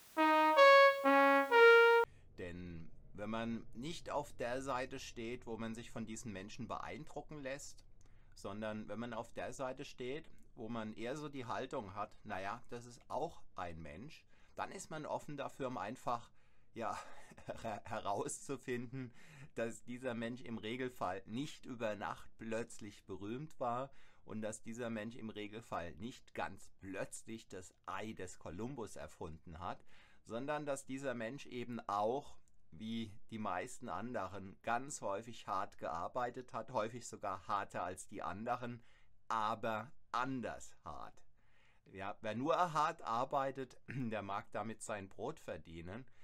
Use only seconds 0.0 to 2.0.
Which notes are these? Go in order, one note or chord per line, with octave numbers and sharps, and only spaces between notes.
D#4
C#5
C#4
A#4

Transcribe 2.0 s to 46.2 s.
Denn wenn man nicht auf der Seite steht, wo man sich von diesen Menschen beeindrucken lässt, sondern wenn man auf der Seite steht, wo man eher so die Haltung hat, naja, das ist auch ein Mensch, dann ist man offen dafür, um einfach ja, herauszufinden, dass dieser Mensch im Regelfall nicht über Nacht plötzlich berühmt war, und dass dieser Mensch im Regelfall nicht ganz plötzlich das Ei des Kolumbus erfunden hat, sondern dass dieser Mensch eben auch wie die meisten anderen ganz häufig hart gearbeitet hat, häufig sogar harter als die anderen, aber anders hart. Ja, wer nur hart arbeitet, der mag damit sein Brot verdienen,